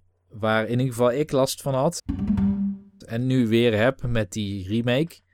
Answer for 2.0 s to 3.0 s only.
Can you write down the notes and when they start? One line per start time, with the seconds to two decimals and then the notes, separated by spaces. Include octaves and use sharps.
2.09 D4
2.19 G3
2.27 A3
2.37 G3